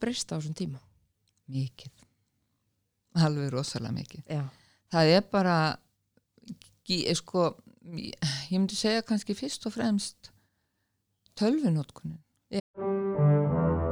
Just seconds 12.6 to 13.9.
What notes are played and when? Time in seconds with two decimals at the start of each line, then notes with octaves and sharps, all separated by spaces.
12.77 G3
13.16 D3
13.51 E2